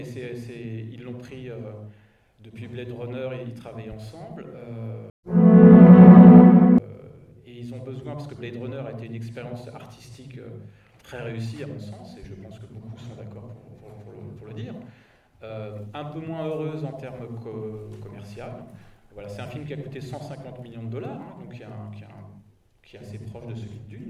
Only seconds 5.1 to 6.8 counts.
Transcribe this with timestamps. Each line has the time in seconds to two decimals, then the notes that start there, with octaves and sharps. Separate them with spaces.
5.27 F3 F#3 A3 B3